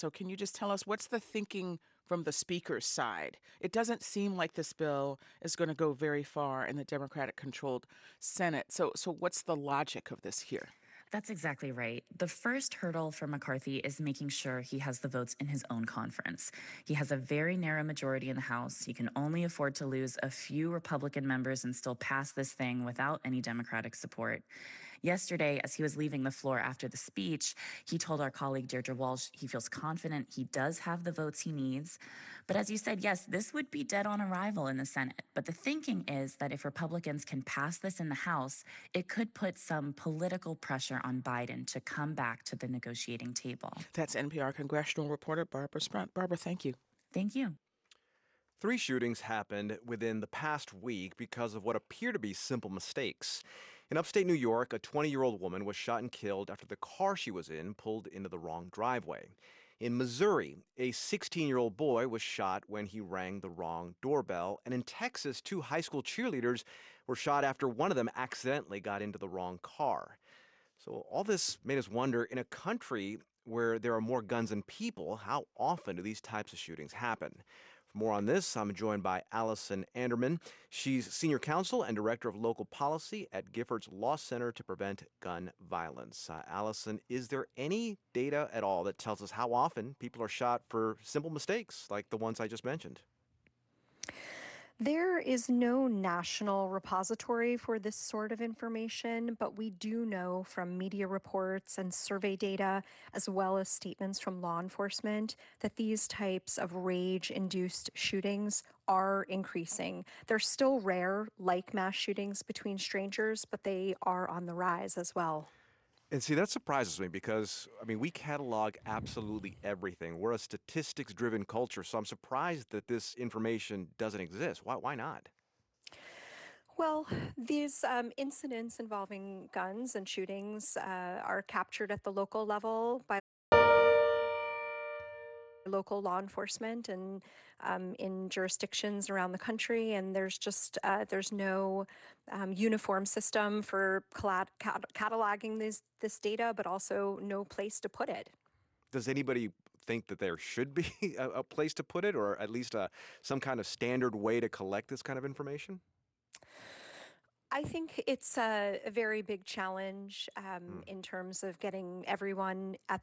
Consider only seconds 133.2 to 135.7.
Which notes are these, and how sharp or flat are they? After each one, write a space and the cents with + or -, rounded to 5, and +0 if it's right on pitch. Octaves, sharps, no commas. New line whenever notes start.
A#4 +0 D5 +15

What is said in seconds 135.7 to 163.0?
local law enforcement and um, in jurisdictions around the country. And there's just uh, there's no um, uniform system for cataloging this this data, but also no place to put it does anybody think that there should be a, a place to put it, or at least a, some kind of standard way to collect this kind of information? I think it's a, a very big challenge um, in terms of getting everyone at